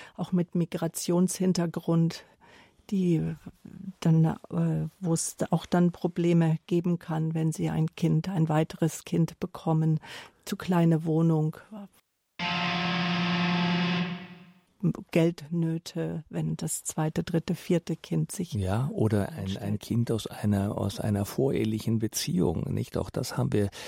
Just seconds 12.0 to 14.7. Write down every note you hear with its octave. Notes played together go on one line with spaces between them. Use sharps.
F3 F#3